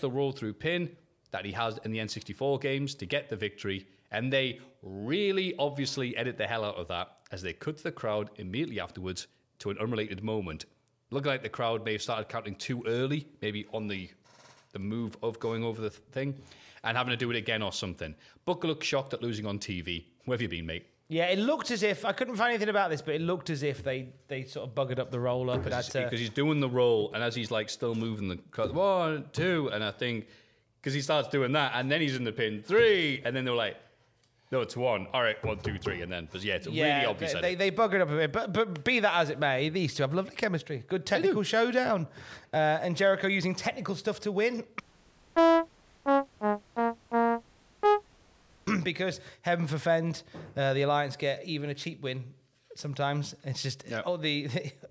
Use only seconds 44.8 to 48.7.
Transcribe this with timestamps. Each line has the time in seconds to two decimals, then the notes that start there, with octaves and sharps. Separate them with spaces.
45.37 E4
46.07 C#4
46.42 G#3
46.77 A#3
47.13 A#3
47.83 G#4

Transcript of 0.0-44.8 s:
the roll through pin that he has in the N64 games to get the victory. And they really obviously edit the hell out of that as they cut to the crowd immediately afterwards to an unrelated moment. Looking like the crowd may have started counting too early, maybe on the the move of going over the thing, and having to do it again or something. Booker looked shocked at losing on TV. Where have you been, mate? Yeah, it looked as if I couldn't find anything about this, but it looked as if they they sort of buggered up the roll up. Because he's, uh, he's doing the roll, and as he's like still moving the one, two, and I think because he starts doing that, and then he's in the pin three, and then they're like, no, it's one. All right, one, two, three, and then but yeah, it's yeah, really obvious. They, they, they buggered up a bit, but but be that as it may, these two have lovely chemistry. Good technical showdown, uh, and Jericho using technical stuff to win